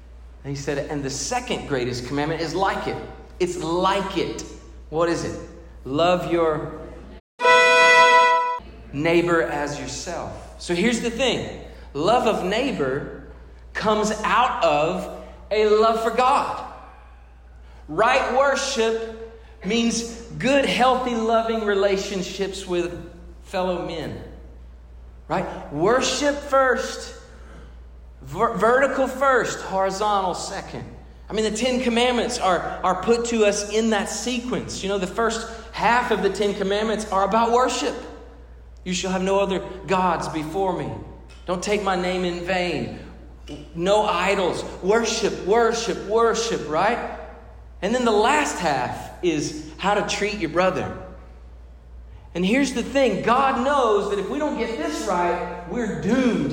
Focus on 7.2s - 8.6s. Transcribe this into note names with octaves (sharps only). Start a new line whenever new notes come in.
B4 E5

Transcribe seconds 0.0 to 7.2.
And he said, And the second greatest commandment is like it. It's like it. What is it? Love your